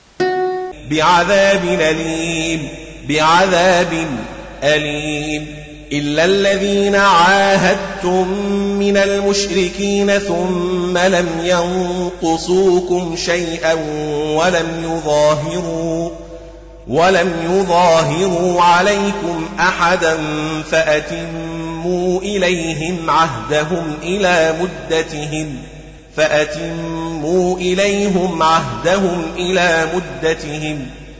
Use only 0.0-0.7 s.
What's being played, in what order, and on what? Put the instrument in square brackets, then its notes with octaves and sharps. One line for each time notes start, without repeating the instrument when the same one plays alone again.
[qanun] F#4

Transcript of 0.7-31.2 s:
بعذاب أليم بعذاب أليم. إلا الذين عاهدتم من المشركين ثم لم ينقصوكم شيئا ولم يظاهروا ولم يظاهروا عليكم أحدا فأتموا إليهم عهدهم إلى مدتهم فأتموا إليهم عهدهم إلى مدتهم